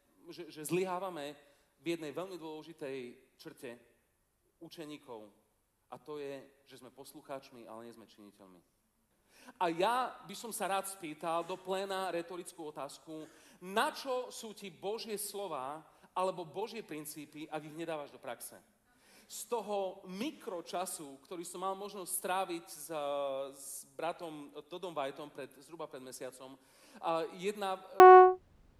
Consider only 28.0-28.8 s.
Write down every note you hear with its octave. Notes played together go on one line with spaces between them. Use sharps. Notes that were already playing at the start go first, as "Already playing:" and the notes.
Already playing: F#4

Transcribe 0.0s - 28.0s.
že, že zlyhávame v jednej veľmi dôležitej črte učeníkov. A to je, že sme poslucháčmi, ale nie sme činiteľmi. A ja by som sa rád spýtal do pléna retorickú otázku, na čo sú ti Božie slova alebo Božie princípy, ak ich nedávaš do praxe? Z toho mikročasu, ktorý som mal možnosť stráviť s, s bratom Todom Vajtom pred, zhruba pred mesiacom, jedna,